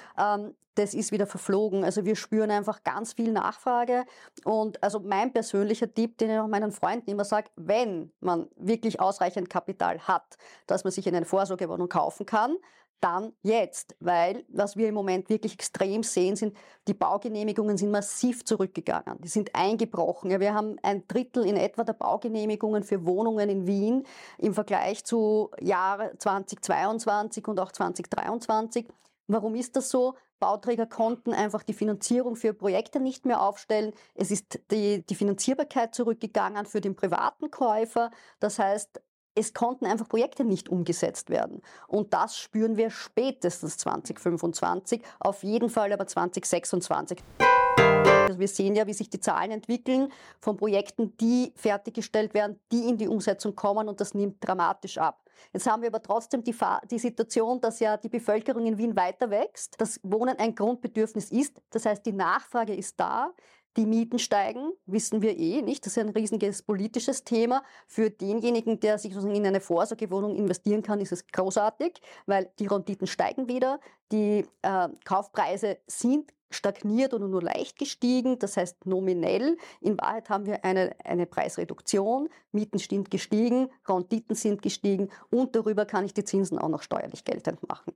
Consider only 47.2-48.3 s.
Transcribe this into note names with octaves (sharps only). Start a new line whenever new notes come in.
B4 C5 G5
G2 D#3 E5 F5
G3 A4 C5 D5